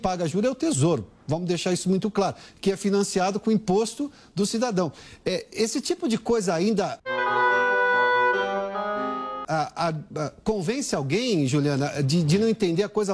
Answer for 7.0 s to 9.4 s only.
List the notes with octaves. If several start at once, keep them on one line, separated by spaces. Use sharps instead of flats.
B2 C5
B4
B2 G#4
B4
G3
G3
B2
B2
G3
G3
G#3 G#4
C3
F3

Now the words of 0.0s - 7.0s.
paga juros é o Tesouro. Vamos deixar isso muito claro, que é financiado com imposto do cidadão. É, esse tipo de coisa ainda